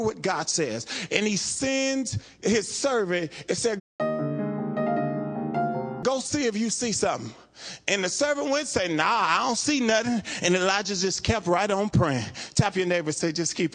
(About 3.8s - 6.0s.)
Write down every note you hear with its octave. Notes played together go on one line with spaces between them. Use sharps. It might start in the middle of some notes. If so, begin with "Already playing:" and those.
D#2 D#5
D3
G#3
D#2
D#2 D#5
F5
D3 D#5
G#3
D#2
D2 F5
C3